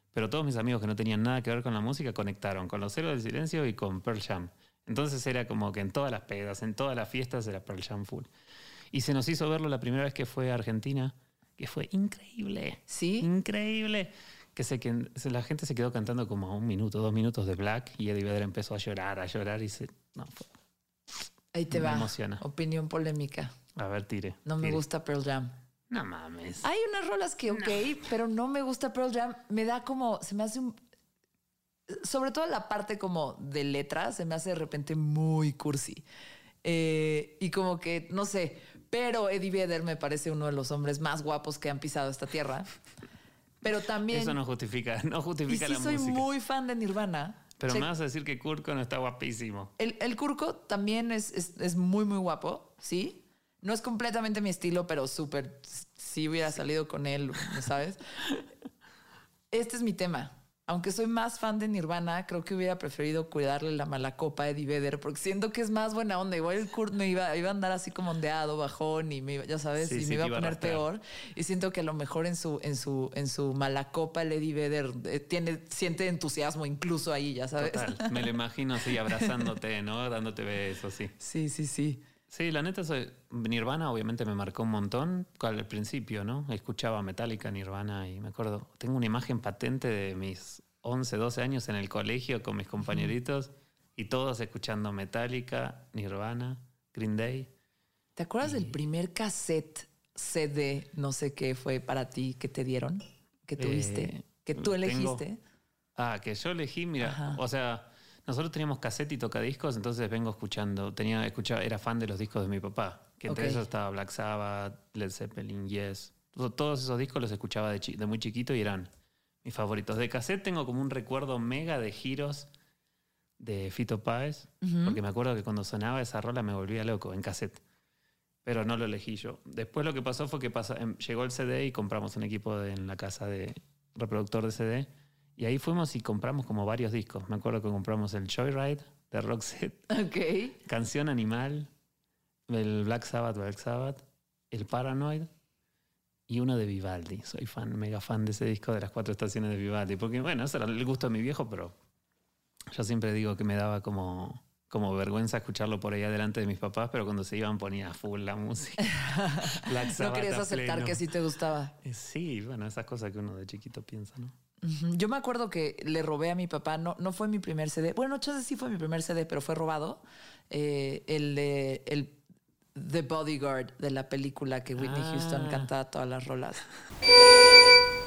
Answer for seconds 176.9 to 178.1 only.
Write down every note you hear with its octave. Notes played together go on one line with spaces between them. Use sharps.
B4 D7